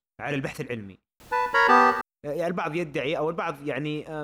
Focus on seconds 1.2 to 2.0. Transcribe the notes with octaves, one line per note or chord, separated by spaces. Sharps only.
B4 A5
A#4 C#5 A#5 B5
B3 G4 A5